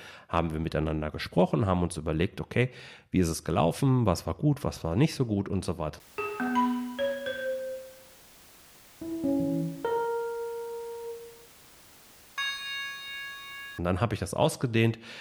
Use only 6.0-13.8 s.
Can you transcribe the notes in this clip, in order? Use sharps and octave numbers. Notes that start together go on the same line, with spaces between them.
G#4
B3
B5
C#5
C5
E4
C#4
E3
A#4
C#6 G#6 C#7 F7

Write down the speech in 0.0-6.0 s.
haben wir miteinander gesprochen, haben uns überlegt, okay, wie ist es gelaufen, was war gut, was war nicht so gut und so weiter.